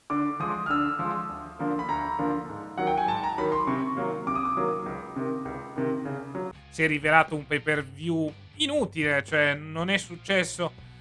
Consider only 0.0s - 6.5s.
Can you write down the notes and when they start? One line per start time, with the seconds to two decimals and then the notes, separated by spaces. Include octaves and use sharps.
0.10 D3 D6
0.40 F3 G#3 D#6
0.66 F6
0.70 D3 E6
0.99 F3
1.04 G#3
1.29 D2
1.59 D3 F3 A#3
1.79 B5
1.88 D2 A#5
2.19 D3 F3 A#3
2.49 G#2
2.78 D#3 F#3 F#5
2.87 G5
2.98 G#5
3.08 G#2 A5
3.23 A#5
3.38 D#3 F#3 B5
3.52 C6
3.67 C3 C#6
3.97 D#3 F#3 A#3
4.27 C3 D6
4.35 D#6
4.45 D6
4.57 D#3 F#3 A#3
4.86 C#2
5.16 C3 D#3
5.45 C#2
5.76 C3 D#3
6.05 C#3
6.35 F#3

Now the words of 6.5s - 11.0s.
si è rivelato un pay per view inutile, cioè non è successo